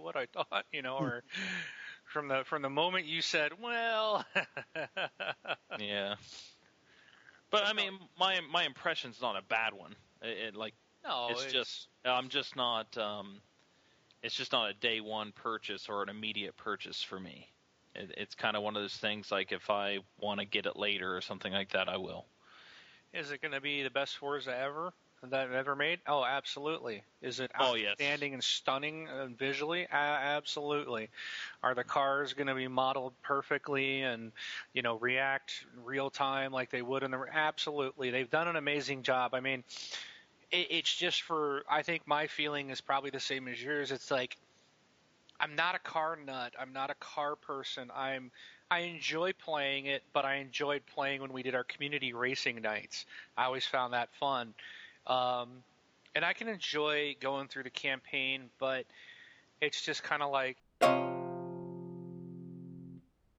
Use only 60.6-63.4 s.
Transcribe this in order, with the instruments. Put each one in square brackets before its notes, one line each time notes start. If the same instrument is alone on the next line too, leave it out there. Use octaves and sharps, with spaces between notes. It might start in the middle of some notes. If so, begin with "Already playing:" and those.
[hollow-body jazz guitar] C3 F3 C#5 D#5 F5